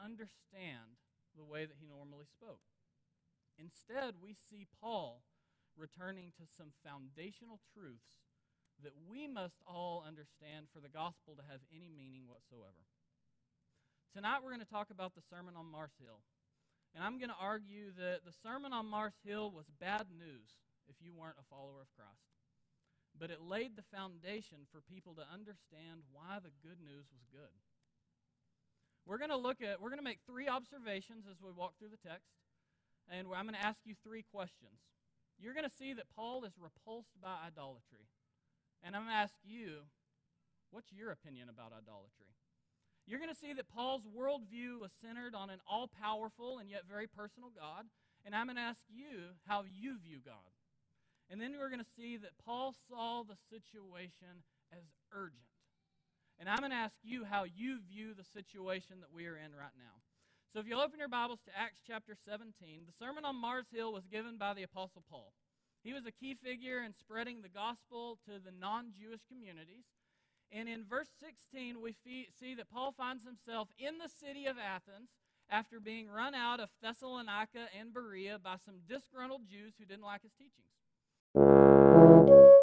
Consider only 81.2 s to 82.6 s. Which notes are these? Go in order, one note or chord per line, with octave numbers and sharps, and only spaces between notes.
C#2
E3
C#5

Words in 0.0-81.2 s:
understand the way that he normally spoke. Instead, we see Paul returning to some foundational truths that we must all understand for the gospel to have any meaning whatsoever. Tonight we're going to talk about the Sermon on Mars Hill. And I'm going to argue that the Sermon on Mars Hill was bad news if you weren't a follower of Christ. But it laid the foundation for people to understand why the good news was good. We're going to look at, we're going to make three observations as we walk through the text. And I'm going to ask you three questions. You're going to see that Paul is repulsed by idolatry. And I'm going to ask you, what's your opinion about idolatry? You're going to see that Paul's worldview was centered on an all powerful and yet very personal God. And I'm going to ask you how you view God. And then we're going to see that Paul saw the situation as urgent. And I'm going to ask you how you view the situation that we are in right now. So if you'll open your Bibles to Acts chapter 17, the Sermon on Mars Hill was given by the Apostle Paul. He was a key figure in spreading the gospel to the non Jewish communities. And in verse 16, we see that Paul finds himself in the city of Athens after being run out of Thessalonica and Berea by some disgruntled Jews who didn't like his teachings.